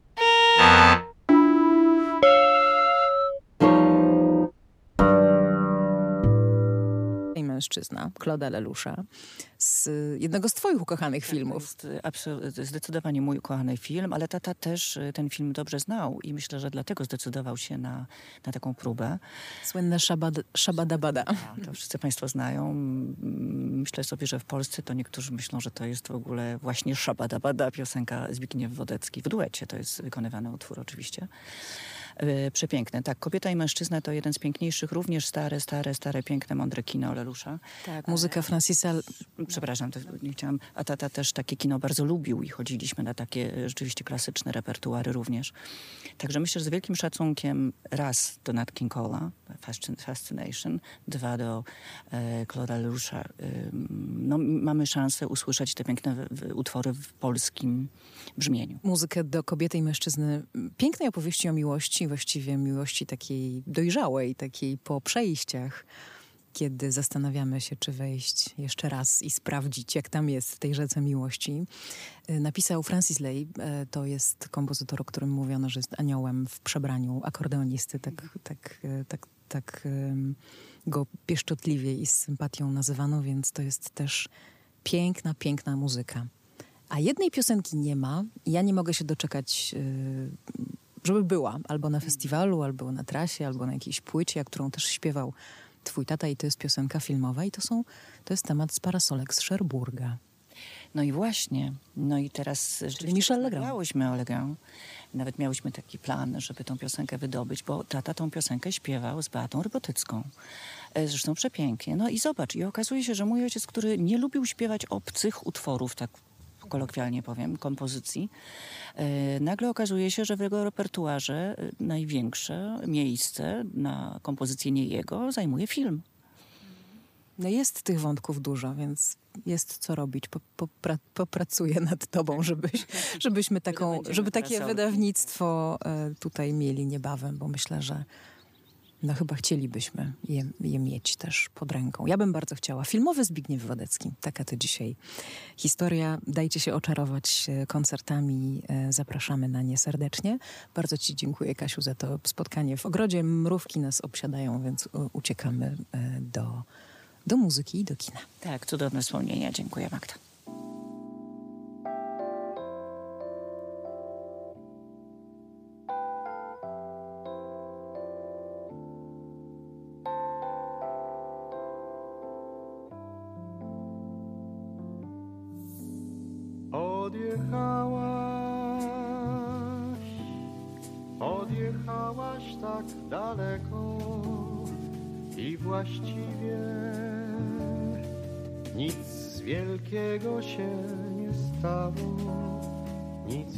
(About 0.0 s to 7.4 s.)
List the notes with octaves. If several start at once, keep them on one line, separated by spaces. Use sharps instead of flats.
A#4
F2 B3 A5
D4 E4 F4
C#5 F5 E6
E2 F3 G3 D#4 C5 C#5
G2 D#3 F#3
A2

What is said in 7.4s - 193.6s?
i mężczyzna Claude'a Lelusza, z jednego z twoich ukochanych tak, filmów. To jest zdecydowanie mój ukochany film, ale tata też y, ten film dobrze znał i myślę, że dlatego zdecydował się na, na taką próbę. Słynne szabad, Szabadabada. To wszyscy państwo znają. Myślę sobie, że w Polsce to niektórzy myślą, że to jest w ogóle właśnie Szabadabada, piosenka Zbigniew Wodecki w duecie. To jest wykonywany utwór oczywiście. E, przepiękne. Tak, Kobieta i mężczyzna to jeden z piękniejszych, również stare, stare, stare, piękne, mądre kino Lelusza. Tak, muzyka Francisa... Przepraszam, to nie chciałam, a tata też takie kino bardzo lubił i chodziliśmy na takie e, rzeczywiście klasyczne repertuary również. Także myślę, że z wielkim szacunkiem raz do Nat King Cole'a, Fascination, dwa do e, Claude'a Lelusza. E, no, mamy szansę usłyszeć te piękne w, w, utwory w polskim brzmieniu. Muzykę do kobiety i mężczyzny, pięknej opowieści o miłości, właściwie miłości takiej dojrzałej, takiej po przejściach, kiedy zastanawiamy się, czy wejść jeszcze raz i sprawdzić, jak tam jest w tej rzece miłości. Y, napisał Francis Lay, y, to jest kompozytor, o którym mówiono, że jest aniołem w przebraniu akordeonisty, tak, tak, y, tak, tak go pieszczotliwie i z sympatią nazywano, więc to jest też piękna, piękna muzyka. A jednej piosenki nie ma. Ja nie mogę się doczekać żeby była albo na festiwalu, albo na trasie, albo na jakiejś płycie, którą też śpiewał twój tata i to jest piosenka filmowa i to, są, to jest temat z parasolek z Szerburga. No i właśnie, no i teraz Czyli Michel Legrand. Miałyśmy o Legrand. Nawet miałyśmy taki plan, żeby tą piosenkę wydobyć, bo tata tą piosenkę śpiewał z Beatą Rybotycką. E, zresztą przepięknie. No i zobacz, i okazuje się, że mój ojciec, który nie lubił śpiewać obcych utworów tak kolokwialnie powiem, kompozycji, e, nagle okazuje się, że w jego repertuarze e, największe miejsce na kompozycję nie jego zajmuje film. No jest tych wątków dużo, więc jest co robić. Popra popracuję nad tobą, żebyś, żebyśmy taką, żeby takie wydawnictwo e, tutaj mieli niebawem, bo myślę, że no chyba chcielibyśmy je, je, mieć też pod ręką. Ja bym bardzo chciała. Filmowy Zbigniew Wodecki. Taka to dzisiaj historia. Dajcie się oczarować e, koncertami. E, zapraszamy na nie serdecznie. Bardzo Ci dziękuję, Kasiu, za to spotkanie w ogrodzie. Mrówki nas obsiadają, więc uciekamy do do muzyki i do kina. Tak, cudowne wspomnienia. Dziękuję Magda. Odjechałaś, odjechałaś tak daleko i właściwie nic wielkiego się nie stało, nic